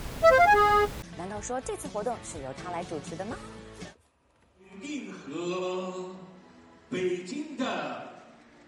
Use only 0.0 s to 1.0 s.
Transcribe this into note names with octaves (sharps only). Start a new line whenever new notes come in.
E5
C5
F5
G#5
G#4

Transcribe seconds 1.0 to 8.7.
难道说这次活动是由他来主持的吗？永定河，北京的